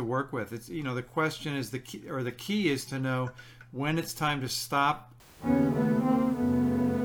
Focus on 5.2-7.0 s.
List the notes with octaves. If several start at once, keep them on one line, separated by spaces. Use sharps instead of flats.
D#2 C#3 B3 C#4
A3 B3
A#3 C4
F#2 C#3 A3 B3